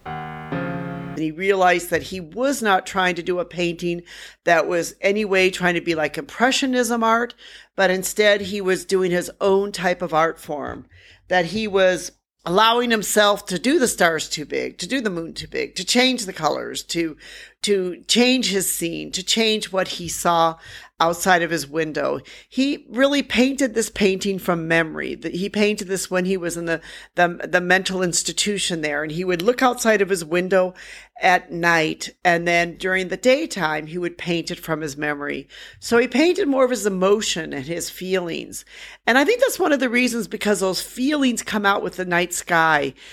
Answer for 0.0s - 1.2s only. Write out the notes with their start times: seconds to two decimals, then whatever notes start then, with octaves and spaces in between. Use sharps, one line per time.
0.06 D#2 F#5
0.52 C#3 F3